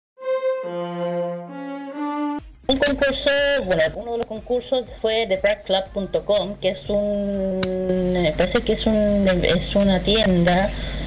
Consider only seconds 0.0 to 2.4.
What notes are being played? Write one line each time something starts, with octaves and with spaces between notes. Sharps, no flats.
C5
F3
C#4
D4